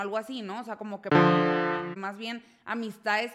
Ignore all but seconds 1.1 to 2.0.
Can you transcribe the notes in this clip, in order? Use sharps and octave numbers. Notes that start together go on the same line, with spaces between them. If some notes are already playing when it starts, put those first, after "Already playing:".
D3 F3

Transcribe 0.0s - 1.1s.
algo así, ¿no? O sea, como que